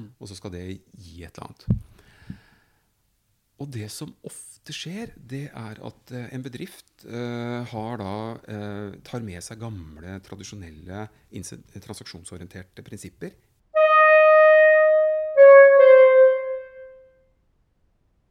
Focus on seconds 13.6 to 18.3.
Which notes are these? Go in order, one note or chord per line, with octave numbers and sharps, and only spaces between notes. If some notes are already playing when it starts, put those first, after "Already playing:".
D#5
C#5
C5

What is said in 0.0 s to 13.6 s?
og så skal det gi et eller annet. Og det som ofte skjer, det er at eh, en bedrift uh, har da, uh, tar med seg gamle, tradisjonelle, transaksjonsorienterte prinsipper